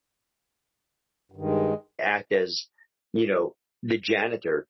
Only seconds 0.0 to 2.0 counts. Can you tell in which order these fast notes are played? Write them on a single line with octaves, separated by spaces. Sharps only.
G2 D#3 G#3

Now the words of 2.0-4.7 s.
act as, you know, the janitor